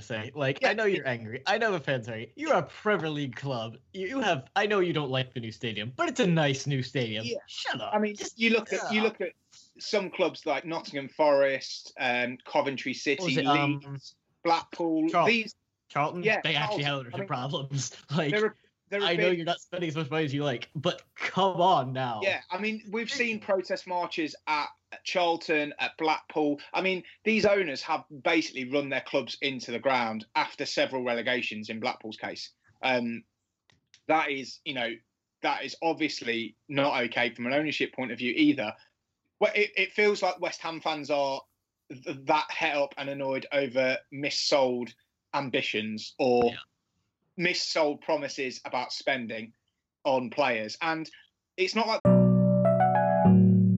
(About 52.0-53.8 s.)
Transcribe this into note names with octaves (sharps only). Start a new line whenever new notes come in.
B2 F#3 D5
E5
F#5
G#5
A2 F#3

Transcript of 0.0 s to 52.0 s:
to say. Like, yeah. I know you're angry. I know the fans are angry. You're a Premier League club. You have. I know you don't like the new stadium, but it's a nice new stadium. Yeah. Shut up. I mean, just you look at you look at some clubs like Nottingham Forest, um, Coventry City, it, um, Leeds, Blackpool. Charlton. These, Charlton. Yeah, they Charlton. actually have I mean, problems. Like. I know you're not spending as much money as you like, but come on now. Yeah, I mean, we've seen protest marches at at Charlton, at Blackpool. I mean, these owners have basically run their clubs into the ground after several relegations in Blackpool's case. Um, that is, you know, that is obviously not okay from an ownership point of view either. Well, it, it feels like West Ham fans are th- that het up and annoyed over missold ambitions or yeah. missold promises about spending on players. And it's not like